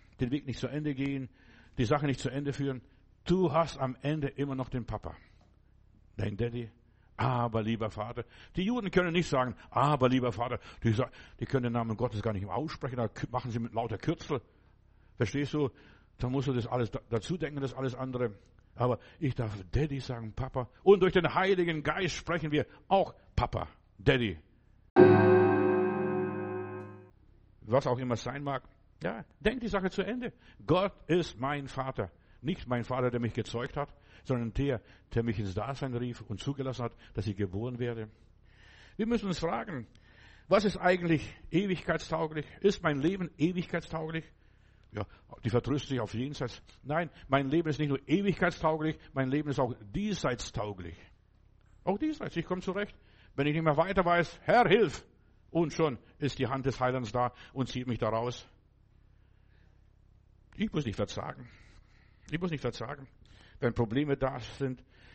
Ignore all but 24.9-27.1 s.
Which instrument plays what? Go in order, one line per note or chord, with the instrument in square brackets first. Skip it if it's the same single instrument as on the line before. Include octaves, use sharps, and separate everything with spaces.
[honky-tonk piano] G#2 D3 F#3 E4 F#4 G4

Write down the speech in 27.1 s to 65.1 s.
Was auch immer es sein mag. Ja, denk die Sache zu Ende. Gott ist mein Vater. Nicht mein Vater, der mich gezeugt hat, sondern der, der mich ins Dasein rief und zugelassen hat, dass ich geboren werde. Wir müssen uns fragen, was ist eigentlich ewigkeitstauglich? Ist mein Leben ewigkeitstauglich? Ja, die vertröstet sich auf jenseits. Nein, mein Leben ist nicht nur ewigkeitstauglich, mein Leben ist auch diesseitstauglich. Auch diesseits, ich komme zurecht. Wenn ich nicht mehr weiter weiß, Herr, hilf! Und schon ist die Hand des Heilands da und zieht mich da raus. Ich muss nicht verzagen. Ich muss nicht verzagen. Wenn Probleme da sind,